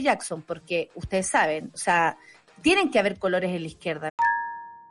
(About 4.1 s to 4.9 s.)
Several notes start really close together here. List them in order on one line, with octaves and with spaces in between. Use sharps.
A#5 A6 G#6